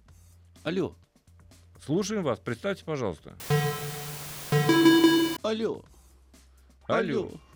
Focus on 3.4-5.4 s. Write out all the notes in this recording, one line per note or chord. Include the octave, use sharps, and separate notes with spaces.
D3
D3
E4
E4
E4